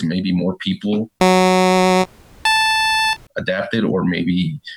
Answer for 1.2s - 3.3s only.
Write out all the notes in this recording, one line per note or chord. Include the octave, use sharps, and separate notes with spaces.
F#3
A5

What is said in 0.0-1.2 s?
maybe more people